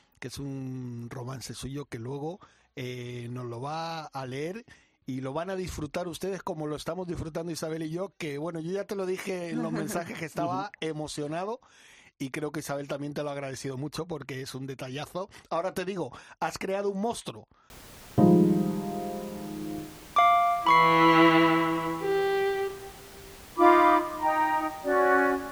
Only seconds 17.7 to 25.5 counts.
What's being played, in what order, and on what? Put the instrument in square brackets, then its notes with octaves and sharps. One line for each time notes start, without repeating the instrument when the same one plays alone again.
[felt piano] D#3 F3 G3 G#3 D#4
[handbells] F5 D6
[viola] E3 E4 [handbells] B5 C#6 C7
[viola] G4
[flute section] D#4 F4 B5 D6
D#4 G5 A#5
C#4 F#4 D5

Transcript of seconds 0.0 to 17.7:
que es un romance suyo que luego eh, nos lo va a leer y lo van a disfrutar ustedes como lo estamos disfrutando Isabel y yo, que bueno, yo ya te lo dije en los mensajes que estaba emocionado y creo que Isabel también te lo ha agradecido mucho porque es un detallazo. Ahora te digo, has creado un monstruo.